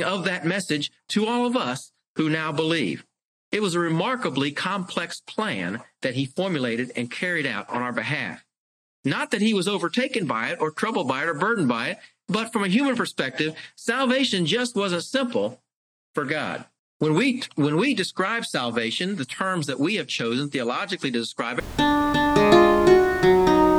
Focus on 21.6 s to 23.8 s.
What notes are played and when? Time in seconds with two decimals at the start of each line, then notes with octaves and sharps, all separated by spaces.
21.79 D4
22.14 D4
22.36 G#3
22.52 F4
22.87 F#4
23.23 F#3
23.47 D#4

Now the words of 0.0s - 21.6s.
of that message to all of us who now believe. It was a remarkably complex plan that he formulated and carried out on our behalf. Not that he was overtaken by it or troubled by it or burdened by it, but from a human perspective, salvation just wasn't simple for God. When we, when we describe salvation, the terms that we have chosen theologically to describe